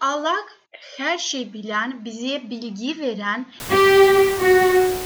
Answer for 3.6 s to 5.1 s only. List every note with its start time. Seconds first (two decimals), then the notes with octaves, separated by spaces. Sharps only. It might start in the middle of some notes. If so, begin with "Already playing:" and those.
3.70 G4
4.42 F#4